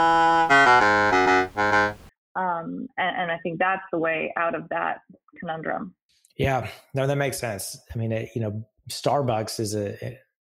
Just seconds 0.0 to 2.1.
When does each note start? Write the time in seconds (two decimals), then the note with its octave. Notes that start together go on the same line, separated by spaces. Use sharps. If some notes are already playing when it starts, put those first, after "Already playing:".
Already playing: E3
0.50 C#3
0.66 B2
0.80 G#2
1.12 F#2
1.27 F#2
1.57 G#2
1.72 G#2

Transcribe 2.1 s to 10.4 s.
Um, and, and, I think that's the way out of that conundrum. Yeah, no, that makes sense. I mean, it, you know, Starbucks is a